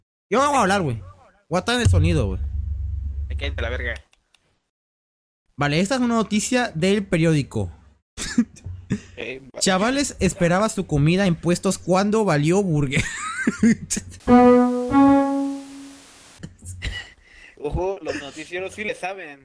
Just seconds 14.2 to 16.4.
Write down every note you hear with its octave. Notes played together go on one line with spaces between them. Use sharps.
B3
C#4